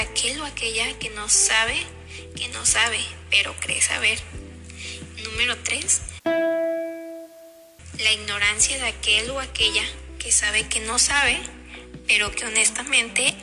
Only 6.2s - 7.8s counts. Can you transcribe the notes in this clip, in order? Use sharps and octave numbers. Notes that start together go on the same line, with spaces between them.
E4